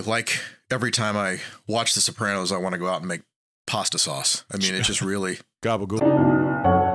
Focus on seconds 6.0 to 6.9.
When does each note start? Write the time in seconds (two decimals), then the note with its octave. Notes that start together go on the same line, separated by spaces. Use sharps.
6.01 C#3 D4 D#4
6.17 B1
6.64 F#2 A4 C#5 F#5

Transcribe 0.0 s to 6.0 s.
Like every time I watch The Sopranos, I want to go out and make pasta sauce. I mean, it just really Gabagool.